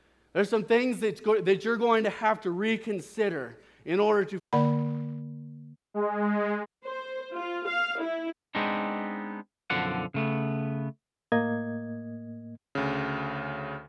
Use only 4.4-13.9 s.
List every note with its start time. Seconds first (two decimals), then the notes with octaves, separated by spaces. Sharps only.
4.53 D3 A#3 D5 F#5 B5
5.94 G#3
6.85 C5
7.34 F4
7.68 F5
8.00 E4
8.55 G#3 B3 C4 D4 D#4
9.70 B1 F#2 D3 F3 D5 F#5
10.14 C#3 A3 B3
11.32 A2 A#3 D#5 G#6
12.75 D2 C#3